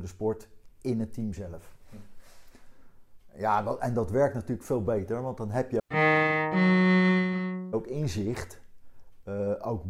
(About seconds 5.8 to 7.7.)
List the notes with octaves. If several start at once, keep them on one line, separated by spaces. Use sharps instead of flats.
D#3
F#3